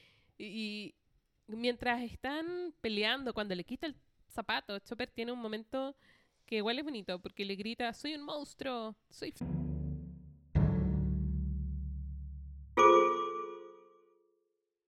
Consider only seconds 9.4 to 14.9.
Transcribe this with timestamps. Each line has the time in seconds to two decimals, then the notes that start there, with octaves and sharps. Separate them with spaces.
9.41 D2 F3 F#3 B3
10.55 C#2 G#2 D3 F#3
12.77 F4 G#4 A4 C5 C6 D6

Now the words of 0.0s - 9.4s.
Y, y mientras están peleando, cuando le quita el zapato, Chopper tiene un momento que igual es bonito, porque le grita, soy un monstruo, soy Sí.